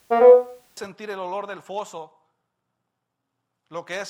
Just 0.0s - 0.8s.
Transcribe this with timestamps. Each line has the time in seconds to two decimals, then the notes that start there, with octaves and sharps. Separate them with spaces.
0.11 A#3
0.21 B3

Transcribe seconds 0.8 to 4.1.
sentir el olor del foso, lo que es